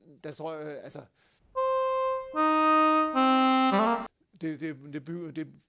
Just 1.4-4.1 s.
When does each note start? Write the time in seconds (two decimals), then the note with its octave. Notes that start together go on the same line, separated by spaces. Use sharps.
1.57 C5
2.36 D#4
3.16 C4
3.72 G3
3.79 A3
3.86 A#3